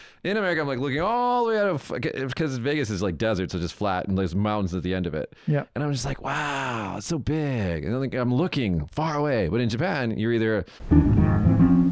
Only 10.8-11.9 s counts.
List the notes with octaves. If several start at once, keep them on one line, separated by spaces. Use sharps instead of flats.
D#2 D#3 E3 D4
A#1 G#2 B2
E1 F2 G#2 D#3
F2 G#2 E3 C4
E3 F3 C4 C#4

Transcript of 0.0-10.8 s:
in America, I'm like looking all the way out of because Vegas is like desert, so just flat, and there's mountains at the end of it. Yeah. And I'm just like, wow, it's so big. And I'm, like, I'm looking far away. But in Japan, you're either